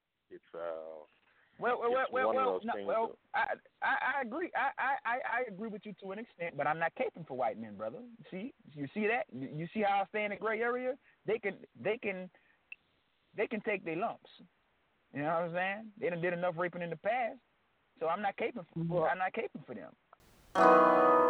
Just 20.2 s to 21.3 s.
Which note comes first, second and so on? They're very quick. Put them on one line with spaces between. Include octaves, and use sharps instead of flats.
F#3 E3 B3 D#3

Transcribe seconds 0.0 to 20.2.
It's uh, well, well, well, well, well, no, well I, I, I agree. I, I, I agree with you to an extent, but I'm not caping for white men, brother. See, you see that? You see how I stay in the gray area? They can, they can, they can take their lumps. You know what I'm saying? They done did enough raping in the past, so I'm not caping. For, well, I'm not caping for them.